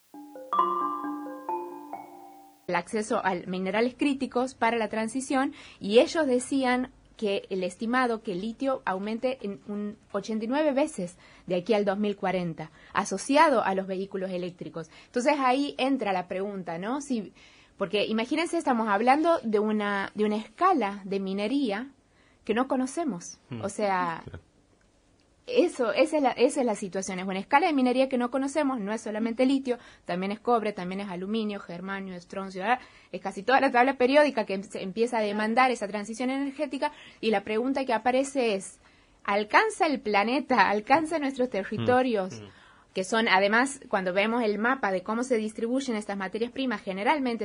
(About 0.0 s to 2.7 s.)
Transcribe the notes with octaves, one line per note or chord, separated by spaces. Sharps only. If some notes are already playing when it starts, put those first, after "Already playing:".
D4
C5
D6
F4 C6
D4
D4
C5
F4 A5
D4
D4 G5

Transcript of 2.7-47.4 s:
el acceso a minerales críticos para la transición, y ellos decían que el estimado que el litio aumente en un 89 veces de aquí al 2040, asociado a los vehículos eléctricos. Entonces ahí entra la pregunta, ¿no? Si, porque imagínense, estamos hablando de una, de una escala de minería que no conocemos. O sea, eso, esa es, la, esa es la situación. Es una escala de minería que no conocemos, no es solamente litio, también es cobre, también es aluminio, germanio, estroncio, es casi toda la tabla periódica que em- se empieza a demandar esa transición energética y la pregunta que aparece es, ¿alcanza el planeta, alcanza nuestros territorios? que son además cuando vemos el mapa de cómo se distribuyen estas materias primas, generalmente